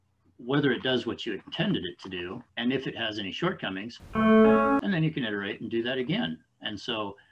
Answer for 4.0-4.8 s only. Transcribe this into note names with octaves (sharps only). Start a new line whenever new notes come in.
A3
C#4